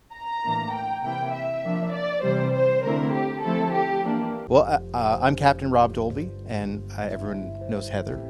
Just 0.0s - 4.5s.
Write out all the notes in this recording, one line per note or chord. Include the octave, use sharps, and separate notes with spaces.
A#5
A2 E3 A#3 D4
G5
C3 E3 A#3 E4 G5
E5
F3 A#3 D4
D5
C3 E3 G3 C5
C5
D3 A3 C4 E4 A#4
G4
F3 A3 C4 E4 A4
G4
E3 A#3 D4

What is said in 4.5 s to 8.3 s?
Well, uh, uh, I'm Captain Rob Dolby, and uh, everyone knows Heather.